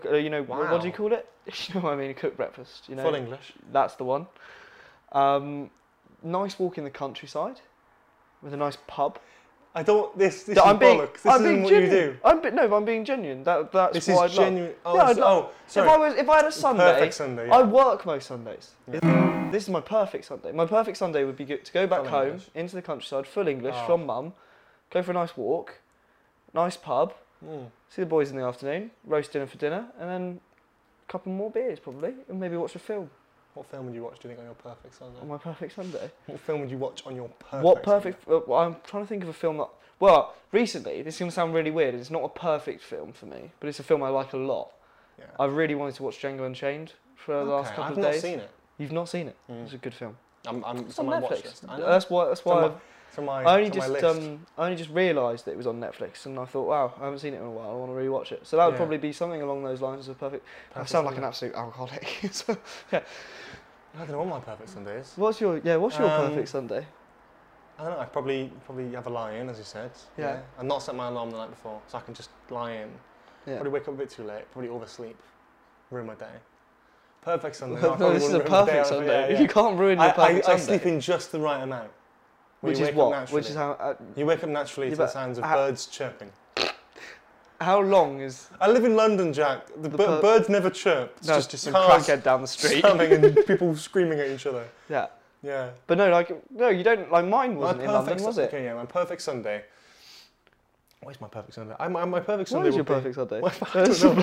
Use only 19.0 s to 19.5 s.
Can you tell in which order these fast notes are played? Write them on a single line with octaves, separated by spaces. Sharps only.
E3 D#4 C4 F#3